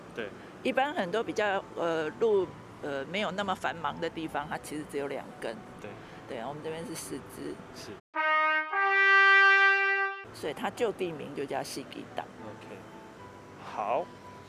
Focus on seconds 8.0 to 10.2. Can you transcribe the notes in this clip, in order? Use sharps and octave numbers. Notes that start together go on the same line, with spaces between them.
D#4
G4